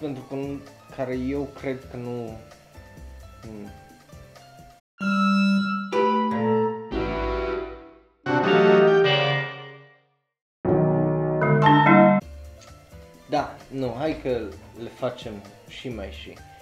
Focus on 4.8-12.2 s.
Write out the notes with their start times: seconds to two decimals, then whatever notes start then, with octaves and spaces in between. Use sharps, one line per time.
5.01 G3 E6 F6
5.92 A3 G4 B4 B5
6.31 A#2 A4 A#5
6.92 A1 E4 F#4 G4 B4
8.26 C3 D4 F#4
8.43 E3 F#3 A3 D#4 G4 F5
8.87 G5
9.04 C#3 A#4 C5 D5 F#5
10.65 B1 D#3
11.42 D3 G#3
11.62 D4 A5 C6 E6
11.86 G3 A#3 E4